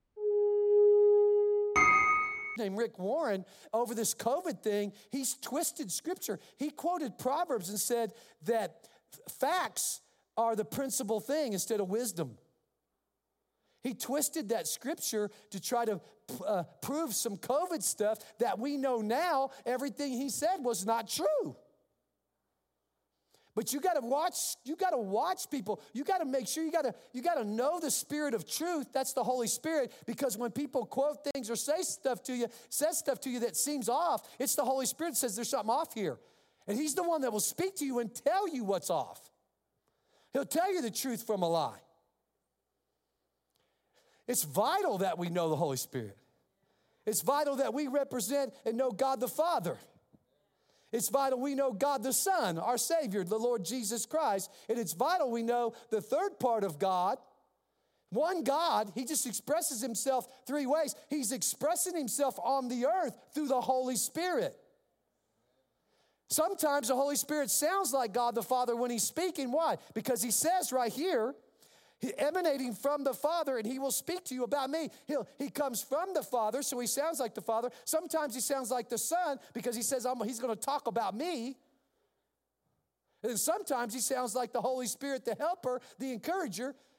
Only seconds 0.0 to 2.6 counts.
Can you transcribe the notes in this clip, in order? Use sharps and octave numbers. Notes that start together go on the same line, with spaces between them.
G#4
D#6 C7 C#7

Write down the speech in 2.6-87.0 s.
named Rick Warren, over this COVID thing, he's twisted scripture. He quoted Proverbs and said that facts are the principal thing instead of wisdom. He twisted that scripture to try to uh, prove some COVID stuff that we know now everything he said was not true. But you got to watch, you got to watch people. You got to make sure you got to you got to know the spirit of truth. That's the Holy Spirit because when people quote things or say stuff to you, says stuff to you that seems off, it's the Holy Spirit says there's something off here. And he's the one that will speak to you and tell you what's off. He'll tell you the truth from a lie. It's vital that we know the Holy Spirit. It's vital that we represent and know God the Father. It's vital we know God the Son, our Savior, the Lord Jesus Christ. And it's vital we know the third part of God. One God, He just expresses Himself three ways. He's expressing Himself on the earth through the Holy Spirit. Sometimes the Holy Spirit sounds like God the Father when He's speaking. Why? Because He says right here, emanating from the Father, and he will speak to you about me. He'll, he comes from the Father, so he sounds like the Father. Sometimes he sounds like the Son because he says, he's going to talk about me. And sometimes he sounds like the Holy Spirit, the helper, the encourager,